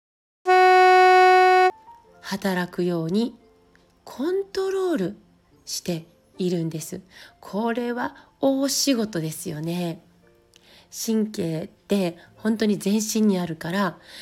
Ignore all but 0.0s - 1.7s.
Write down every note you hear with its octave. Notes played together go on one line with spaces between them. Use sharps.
F#4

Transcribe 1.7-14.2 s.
働くようにコントロールしているんです。これは大仕事ですよね。神経って本当に全身にあるから